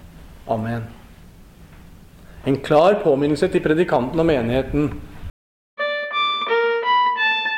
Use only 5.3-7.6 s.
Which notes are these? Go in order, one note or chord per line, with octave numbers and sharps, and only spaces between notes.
D5
D6
A#4
B5
A5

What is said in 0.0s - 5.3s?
Amen. En klar påminnelse til predikanten og menigheten